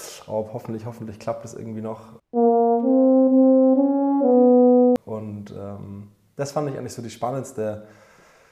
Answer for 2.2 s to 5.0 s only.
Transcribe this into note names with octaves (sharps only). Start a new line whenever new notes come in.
A#3
C4
C4
C#4
B3